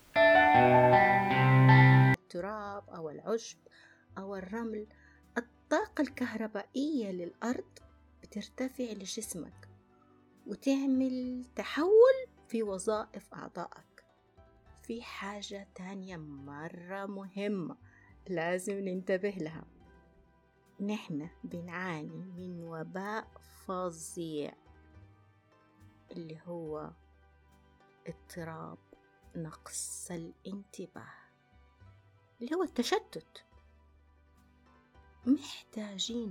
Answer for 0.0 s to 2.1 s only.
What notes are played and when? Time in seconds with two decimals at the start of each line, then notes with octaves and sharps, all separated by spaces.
0.16 D4 E5
0.35 F#5
0.55 B2 G5
0.74 A5
0.93 G3 G5
1.31 C3
1.69 G3 A5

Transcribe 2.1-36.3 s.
التراب أو العشب أو الرمل. الطاقة الكهربائية للأرض بترتفع لجسمك وتعمل تحول في وظائف أعضائك. في حاجة تانية مرة مهمة لازم ننتبه لها. نحن بنعاني من وباء فظيع. اللي هو اضطراب نقص الانتباه اللي هو التشتت. محتاجين